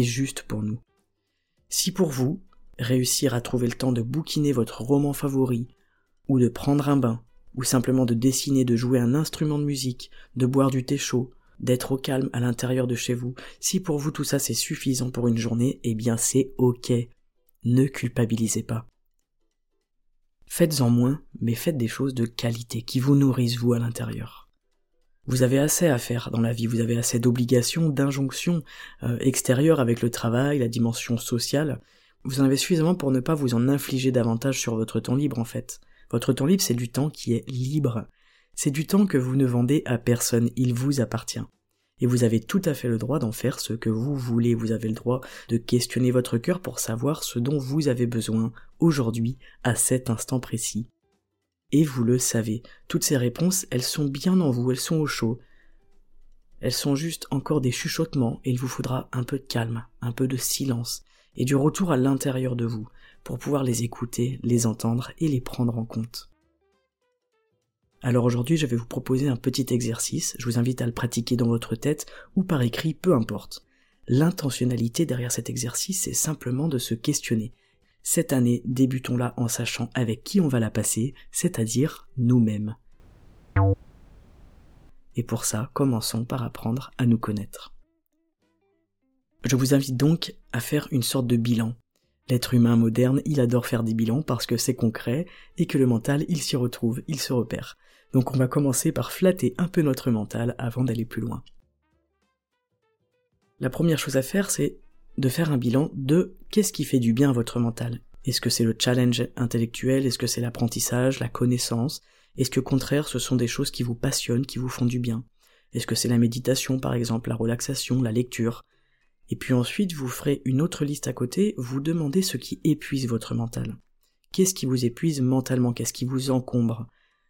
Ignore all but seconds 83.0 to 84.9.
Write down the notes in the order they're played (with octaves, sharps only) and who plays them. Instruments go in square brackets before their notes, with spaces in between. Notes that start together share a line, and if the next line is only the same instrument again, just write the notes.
[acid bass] G2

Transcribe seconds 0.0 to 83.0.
juste pour nous. Si pour vous, réussir à trouver le temps de bouquiner votre roman favori, ou de prendre un bain, ou simplement de dessiner, de jouer un instrument de musique, de boire du thé chaud, d'être au calme à l'intérieur de chez vous, si pour vous tout ça c'est suffisant pour une journée, eh bien c'est ok. Ne culpabilisez pas. Faites-en moins, mais faites des choses de qualité qui vous nourrissent vous à l'intérieur. Vous avez assez à faire dans la vie, vous avez assez d'obligations, d'injonctions euh, extérieures avec le travail, la dimension sociale, vous en avez suffisamment pour ne pas vous en infliger davantage sur votre temps libre en fait. Votre temps libre c'est du temps qui est libre. C'est du temps que vous ne vendez à personne, il vous appartient. Et vous avez tout à fait le droit d'en faire ce que vous voulez, vous avez le droit de questionner votre cœur pour savoir ce dont vous avez besoin aujourd'hui, à cet instant précis. Et vous le savez, toutes ces réponses, elles sont bien en vous, elles sont au chaud. Elles sont juste encore des chuchotements et il vous faudra un peu de calme, un peu de silence, et du retour à l'intérieur de vous pour pouvoir les écouter, les entendre et les prendre en compte. Alors aujourd'hui, je vais vous proposer un petit exercice, je vous invite à le pratiquer dans votre tête ou par écrit, peu importe. L'intentionnalité derrière cet exercice, c'est simplement de se questionner. Cette année, débutons-la en sachant avec qui on va la passer, c'est-à-dire nous-mêmes.